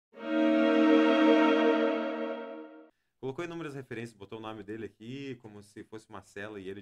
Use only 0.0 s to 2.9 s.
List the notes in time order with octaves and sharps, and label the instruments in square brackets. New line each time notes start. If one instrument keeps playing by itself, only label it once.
[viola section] A#3 C#4 D#4 A#4 C#5 E5